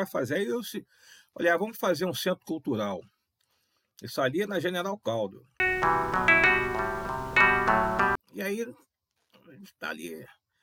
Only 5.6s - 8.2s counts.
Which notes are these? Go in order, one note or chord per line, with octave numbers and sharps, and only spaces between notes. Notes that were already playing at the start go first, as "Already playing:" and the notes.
Already playing: F#4
C3 E3 G3
B2 F#3 A3
E4
B2 G3 F#4
A2 G3
C3 G3
B2 G3 F#4
A2 F#3 A3
B2 G3